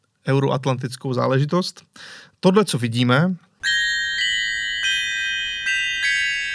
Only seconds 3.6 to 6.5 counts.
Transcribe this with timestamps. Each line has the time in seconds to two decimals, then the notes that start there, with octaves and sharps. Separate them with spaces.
3.63 G6 G#6 A#6 G7
4.18 B6 F#7
4.83 G6 D#7 G7
5.66 G6 B6 E7 F7
6.03 G#6 B6 C#7